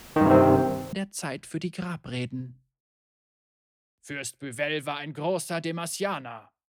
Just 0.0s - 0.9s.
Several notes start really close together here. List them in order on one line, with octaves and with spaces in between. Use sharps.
D#3 G2 C3 C4